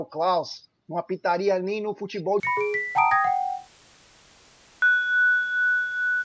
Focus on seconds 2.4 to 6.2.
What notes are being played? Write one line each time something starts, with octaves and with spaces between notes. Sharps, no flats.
B5 A#6 C#7
G#4 D7
B6
F#5 G5 A5 A#5 D#6 D7
G5 D#6 G#6 A#6
F#5 G5
F#6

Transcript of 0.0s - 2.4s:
Klaus não apitaria nem no futebol